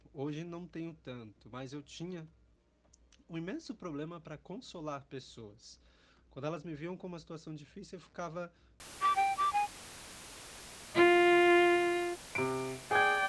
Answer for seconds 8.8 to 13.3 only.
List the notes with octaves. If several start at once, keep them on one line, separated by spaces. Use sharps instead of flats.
D6
G5
D6
G#5
F4
C3 D7
G#4 D5 G5 G#6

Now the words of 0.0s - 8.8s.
hoje não tenho tanto, mas eu tinha um imenso problema para consolar pessoas. Quando elas me viam com uma situação difícil, eu ficava